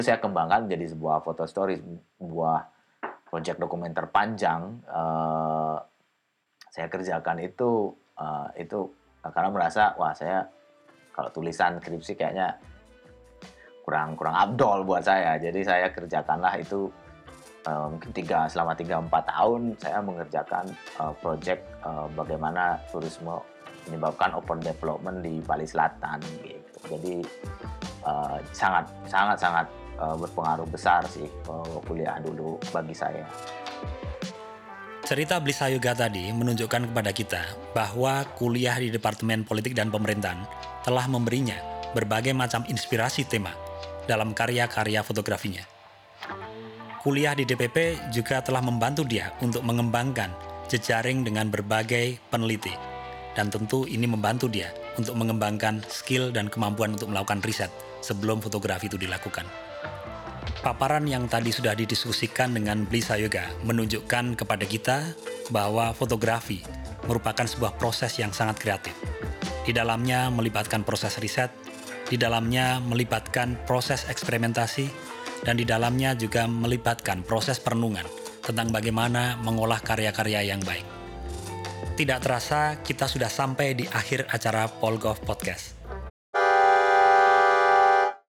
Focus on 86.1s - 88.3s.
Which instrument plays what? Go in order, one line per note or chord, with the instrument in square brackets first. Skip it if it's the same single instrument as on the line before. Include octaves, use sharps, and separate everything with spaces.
[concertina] G4 G#4 B4 D5 F5 G5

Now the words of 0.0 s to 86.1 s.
saya kembangkan menjadi sebuah foto story, sebuah proyek dokumenter panjang. Uh, saya kerjakan itu uh, itu karena merasa wah saya kalau tulisan skripsi kayaknya kurang kurang abdol buat saya jadi saya kerjakanlah itu mungkin tiga selama tiga empat tahun saya mengerjakan uh, project uh, bagaimana turisme menyebabkan open development di Bali Selatan gitu jadi uh, sangat sangat sangat uh, berpengaruh besar sih uh, kuliah dulu bagi saya. Cerita Blisa Yoga tadi menunjukkan kepada kita bahwa kuliah di Departemen Politik dan Pemerintahan telah memberinya berbagai macam inspirasi tema dalam karya-karya fotografinya. Kuliah di DPP juga telah membantu dia untuk mengembangkan jejaring dengan berbagai peneliti. Dan tentu ini membantu dia untuk mengembangkan skill dan kemampuan untuk melakukan riset sebelum fotografi itu dilakukan. Paparan yang tadi sudah didiskusikan dengan Blisa Yoga menunjukkan kepada kita bahwa fotografi merupakan sebuah proses yang sangat kreatif. Di dalamnya melibatkan proses riset, di dalamnya melibatkan proses eksperimentasi, dan di dalamnya juga melibatkan proses perenungan tentang bagaimana mengolah karya-karya yang baik. Tidak terasa kita sudah sampai di akhir acara Polgov Podcast.